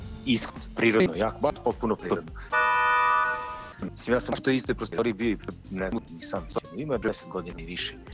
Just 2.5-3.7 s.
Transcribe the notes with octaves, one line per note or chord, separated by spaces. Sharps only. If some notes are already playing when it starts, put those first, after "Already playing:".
B4 D#5 A5 D6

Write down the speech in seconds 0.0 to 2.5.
ishod, prirodno, jako, baš potpuno prirodno.